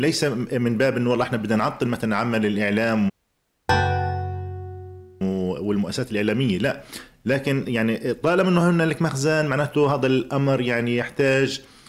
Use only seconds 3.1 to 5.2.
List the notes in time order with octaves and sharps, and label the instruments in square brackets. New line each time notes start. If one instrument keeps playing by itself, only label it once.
[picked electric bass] F#2 C#3 A3 [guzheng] F#4 [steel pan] B4 G5 A5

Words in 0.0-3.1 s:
ليس من باب إنه والله إحنا بدنا نعطل مثلا عمل الإعلام